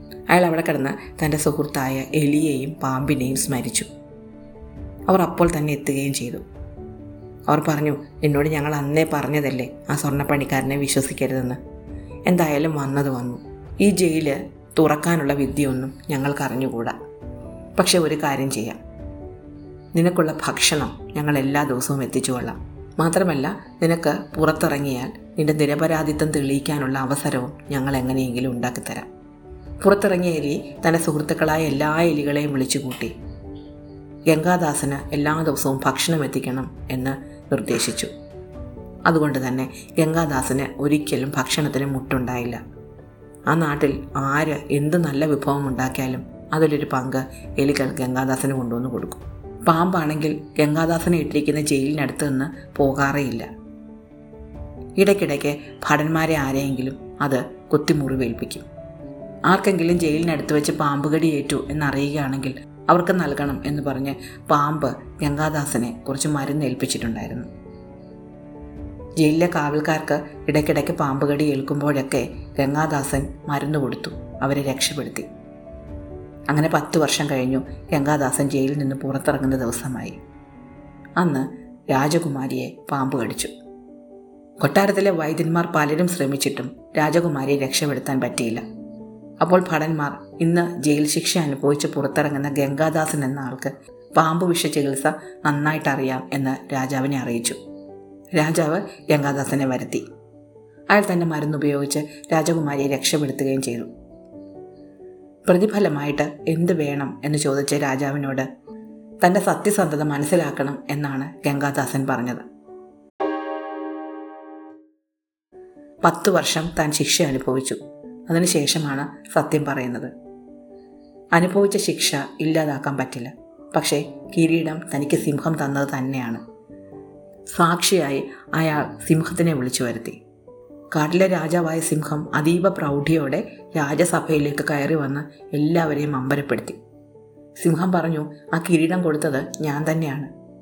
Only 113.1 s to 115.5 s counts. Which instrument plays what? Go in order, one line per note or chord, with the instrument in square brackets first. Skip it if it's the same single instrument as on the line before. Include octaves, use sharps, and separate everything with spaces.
[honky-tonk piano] D#4 G4 G#4 C#5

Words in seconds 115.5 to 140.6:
പത്ത് വർഷം താൻ ശിക്ഷ അനുഭവിച്ചു. അതിനുശേഷമാണ് സത്യം പറയുന്നത്. അനുഭവിച്ച ശിക്ഷ ഇല്ലാതാക്കാൻ പറ്റില്ല. പക്ഷേ കിരീടം തനിക്ക് സിംഹം തന്നത് തന്നെയാണ്. സാക്ഷിയായി അയാൾ സിംഹത്തിനെ വിളിച്ചു വരുത്തി. കാട്ടിലെ രാജാവായ സിംഹം അതീവ പ്രൗഢിയോടെ രാജസഭയിലേക്ക് കയറി വന്ന് എല്ലാവരെയും അമ്പരപ്പെടുത്തി. സിംഹം പറഞ്ഞു ആ കിരീടം കൊടുത്തത് ഞാൻ തന്നെയാണ്.